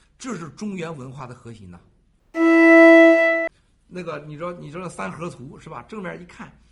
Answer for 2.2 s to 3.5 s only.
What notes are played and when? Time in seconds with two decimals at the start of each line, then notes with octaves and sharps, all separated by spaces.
2.37 E4 E5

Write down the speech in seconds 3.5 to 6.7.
那个你知道你知道三合图是吧？正面一看。